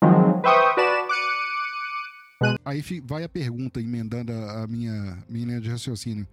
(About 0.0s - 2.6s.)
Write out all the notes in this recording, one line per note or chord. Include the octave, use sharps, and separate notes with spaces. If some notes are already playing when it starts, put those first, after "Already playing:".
D#3 F3 F#3 G#3 C4
B4 C5 E5 G5 C#6 D#6
F#4 B4 D5 A5 E7
D6 F#6 C#7 D#7
B2 G#3 F#6 D#7